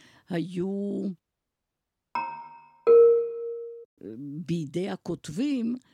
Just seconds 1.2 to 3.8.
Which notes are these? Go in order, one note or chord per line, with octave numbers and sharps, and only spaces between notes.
A#5
A#4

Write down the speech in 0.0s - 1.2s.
היו